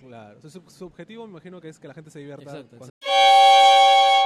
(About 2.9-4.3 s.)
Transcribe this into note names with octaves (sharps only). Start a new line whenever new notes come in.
C#5 G5